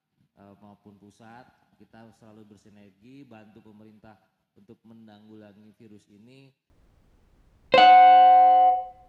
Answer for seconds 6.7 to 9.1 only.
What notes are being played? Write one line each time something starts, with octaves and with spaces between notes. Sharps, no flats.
C5 F#5